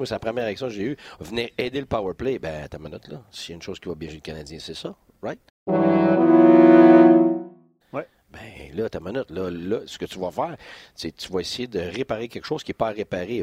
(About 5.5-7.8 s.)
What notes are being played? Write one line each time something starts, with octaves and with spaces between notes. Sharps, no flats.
G2 E3 F#3
E3 F#3 B3 E4 F4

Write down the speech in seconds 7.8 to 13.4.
Ouais. Ben là, ta minute, là, là, ce que tu vas faire, c'est que tu vas essayer de réparer quelque chose qui n'est pas réparé.